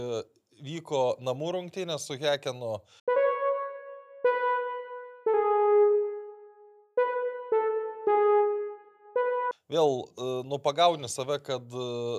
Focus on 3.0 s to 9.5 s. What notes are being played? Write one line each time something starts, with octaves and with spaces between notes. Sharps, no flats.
B4
C#5
B4
A4
G#4
B4
A4
G#4
B4